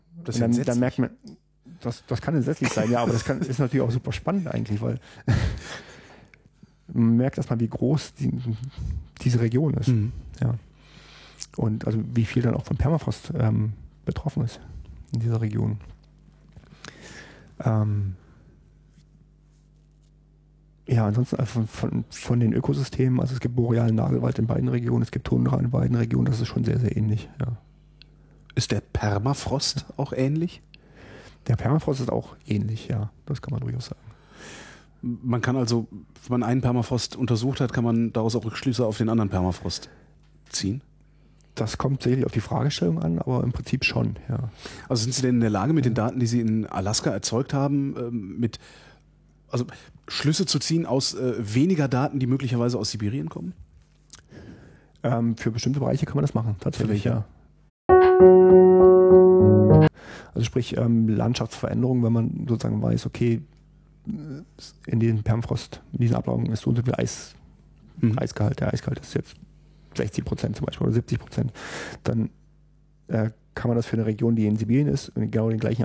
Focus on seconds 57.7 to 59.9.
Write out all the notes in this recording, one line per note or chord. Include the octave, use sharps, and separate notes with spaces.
F#4
F#3
F#3
F#4
F#3
G#2
D#3